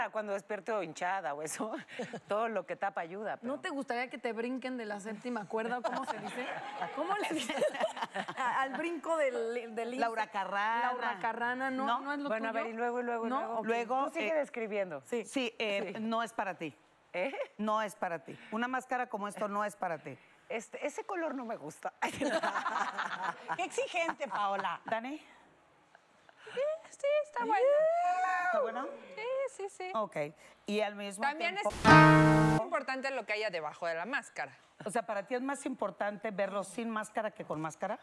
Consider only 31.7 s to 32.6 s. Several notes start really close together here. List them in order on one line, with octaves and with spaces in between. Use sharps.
A3 D#4 D#3